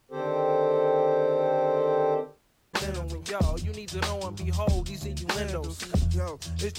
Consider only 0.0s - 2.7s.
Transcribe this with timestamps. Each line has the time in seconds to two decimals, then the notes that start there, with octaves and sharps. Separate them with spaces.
0.11 D3 D#3 C4 G4 A4 C5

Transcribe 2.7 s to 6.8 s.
mental. And yo, you need to know and behold these innuendos. Yo, it's